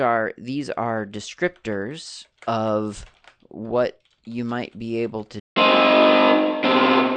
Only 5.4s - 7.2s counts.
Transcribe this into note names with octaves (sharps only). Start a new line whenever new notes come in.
C4 D#4
B2 C4